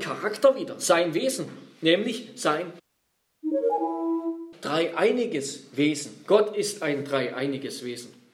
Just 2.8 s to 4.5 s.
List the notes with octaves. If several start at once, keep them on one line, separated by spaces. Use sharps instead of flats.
D#4
C#5
A#4
G#5
E4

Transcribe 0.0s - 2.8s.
Charakter wieder, sein Wesen, nämlich sein